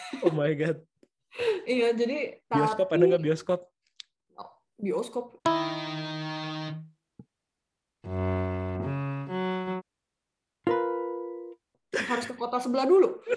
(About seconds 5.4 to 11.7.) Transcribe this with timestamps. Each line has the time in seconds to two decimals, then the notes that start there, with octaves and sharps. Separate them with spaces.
5.46 D#3 E4 D#5
8.08 F#2
8.84 C#3
9.30 F#3
10.67 F4 A#4 B4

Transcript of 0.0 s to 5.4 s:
Oh my god. Iya, jadi Bioskop tapi ada nggak bioskop? bioskop